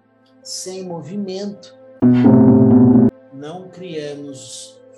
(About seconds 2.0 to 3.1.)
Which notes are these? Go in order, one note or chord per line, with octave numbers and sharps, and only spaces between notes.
B2
A2 C3
A2
B2
A2